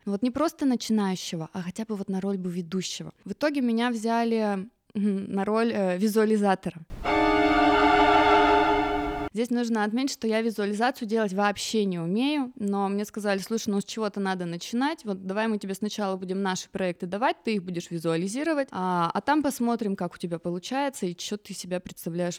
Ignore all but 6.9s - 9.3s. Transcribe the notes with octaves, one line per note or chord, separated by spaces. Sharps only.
D4 D#4 G#4 F5 F#5 A5